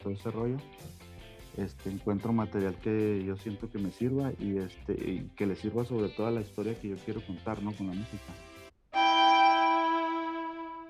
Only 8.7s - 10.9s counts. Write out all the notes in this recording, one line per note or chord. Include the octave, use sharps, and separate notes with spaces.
E4 G5